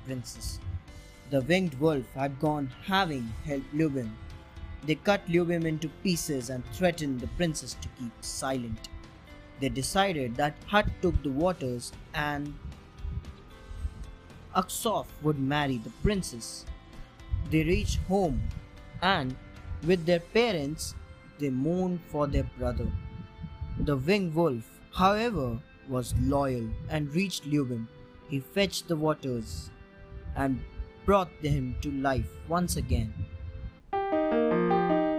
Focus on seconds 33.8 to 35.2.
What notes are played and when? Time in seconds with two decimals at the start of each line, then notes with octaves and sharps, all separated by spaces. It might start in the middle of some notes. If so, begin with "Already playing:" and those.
33.93 G4
34.12 D#4
34.31 A#3
34.51 F3
34.70 G4
34.90 D#4